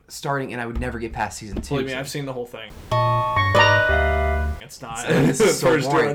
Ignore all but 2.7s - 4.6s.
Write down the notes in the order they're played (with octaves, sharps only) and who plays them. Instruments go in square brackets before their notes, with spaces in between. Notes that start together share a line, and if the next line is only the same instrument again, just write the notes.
[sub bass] A#2 [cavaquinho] D#5 [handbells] A5 C#6
[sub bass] G2 [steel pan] C#6 [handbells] A#6
[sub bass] G#2 [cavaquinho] B4 D#5 [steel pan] D5 A#5
[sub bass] D2 [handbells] G4 E5 F5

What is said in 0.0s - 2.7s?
starting, and I would never get past season two. Believe me, so- I've seen the whole thing.